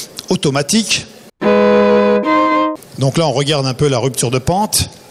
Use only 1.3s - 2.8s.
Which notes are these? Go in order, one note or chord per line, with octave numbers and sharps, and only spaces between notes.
G#3 B4
D#4 C5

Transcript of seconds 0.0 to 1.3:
automatiques.